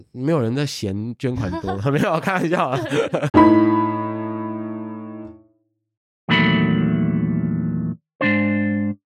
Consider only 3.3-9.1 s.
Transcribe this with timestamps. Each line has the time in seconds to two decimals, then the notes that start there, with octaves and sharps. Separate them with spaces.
3.34 A2 D#4 E4 B5
6.29 E2 A#2 D#3 F#3 A3 B5
8.21 G#2 B2 D4 C5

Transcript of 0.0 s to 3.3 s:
没有人在嫌捐款多？没有，开玩笑啊。